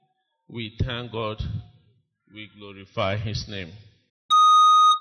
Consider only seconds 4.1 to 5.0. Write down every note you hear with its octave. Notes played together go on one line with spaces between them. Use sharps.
D#6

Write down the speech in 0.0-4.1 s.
We thank God. We glorify his name.